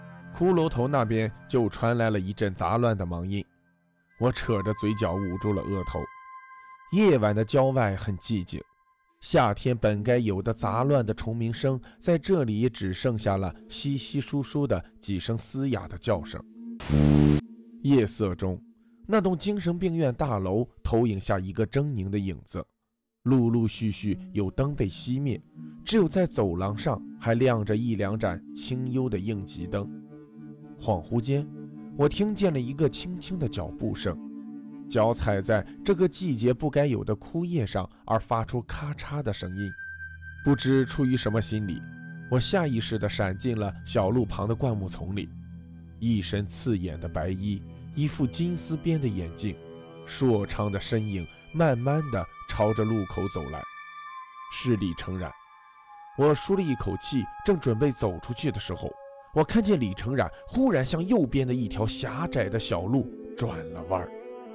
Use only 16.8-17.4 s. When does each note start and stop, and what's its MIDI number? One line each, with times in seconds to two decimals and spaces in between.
16.90 17.34 38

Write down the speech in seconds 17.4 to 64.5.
夜色中，那栋精神病院大楼投影下一个狰狞的影子，陆陆续续有灯被熄灭，只有在走廊上还亮着一两盏清幽的应急灯。恍惚间，我听见了一个轻轻的脚步声。脚踩在这个季节不该有的枯叶上，而发出咔嚓的声音。不知出于什么心理，我下意识地闪进了小路旁的灌木丛里。一身刺眼的白衣，一副金丝边的眼镜，硕长的身影慢慢地朝着路口走来。是李成染。我舒了一口气，正准备走出去的时候，我看见李成染忽然向右边的一条狭窄的小路转了弯儿。